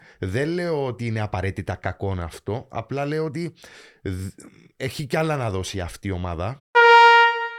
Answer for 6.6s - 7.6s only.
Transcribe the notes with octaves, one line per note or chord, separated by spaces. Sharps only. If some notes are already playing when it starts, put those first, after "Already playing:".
A#4